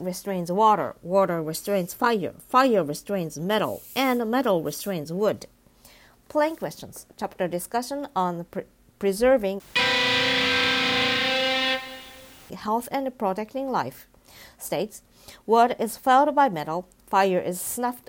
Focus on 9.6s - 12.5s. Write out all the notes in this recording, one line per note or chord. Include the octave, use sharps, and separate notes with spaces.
C4 B4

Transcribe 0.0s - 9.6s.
restrains water, water restrains fire, fire restrains metal, and metal restrains wood. Plain questions. Chapter discussion on pre preserving